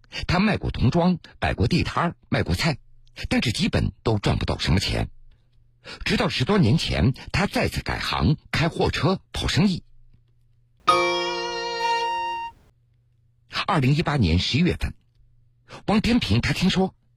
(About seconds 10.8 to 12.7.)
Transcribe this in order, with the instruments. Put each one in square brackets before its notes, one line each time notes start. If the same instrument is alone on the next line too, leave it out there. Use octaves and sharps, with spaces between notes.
[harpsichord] F3 C#6 [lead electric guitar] A#4 [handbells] D#6
[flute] A#5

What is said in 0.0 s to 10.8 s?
他卖过童装，摆过地摊卖过菜，但是基本都赚不到什么钱。直到十多年前，他再次改行开货车跑生意。